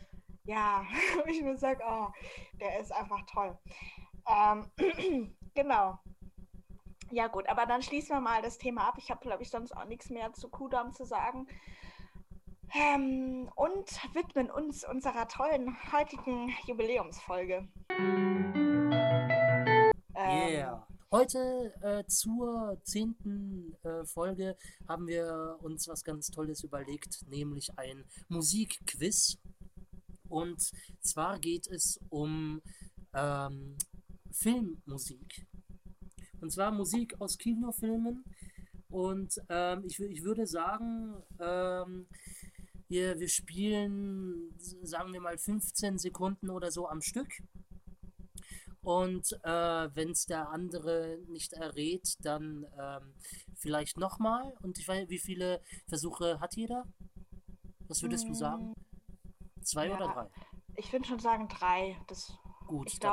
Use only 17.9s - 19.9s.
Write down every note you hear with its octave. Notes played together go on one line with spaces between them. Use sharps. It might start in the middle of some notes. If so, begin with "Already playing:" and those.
Already playing: F#4
G3
G3
F#2
D4
B2
B2 E5
B2
B2 E5
B2
B2 A4